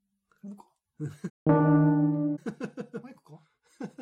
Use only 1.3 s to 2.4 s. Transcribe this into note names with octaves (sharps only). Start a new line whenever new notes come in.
D#3 D4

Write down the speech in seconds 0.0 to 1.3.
俺か？